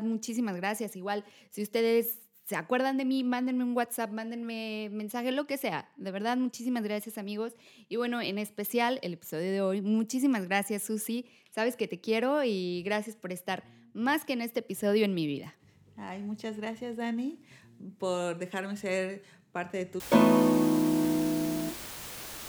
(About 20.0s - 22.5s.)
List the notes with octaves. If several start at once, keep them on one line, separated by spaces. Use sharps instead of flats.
E3 A3 B3 D#4 F4 C#5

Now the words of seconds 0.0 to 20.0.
muchísimas gracias. Igual, si ustedes se acuerdan de mí, mándenme un WhatsApp, mándenme mensaje, lo que sea. De verdad, muchísimas gracias amigos. Y bueno, en especial el episodio de hoy, muchísimas gracias Susi. Sabes que te quiero y gracias por estar más que en este episodio en mi vida. Ay, muchas gracias Dani por dejarme ser parte de tu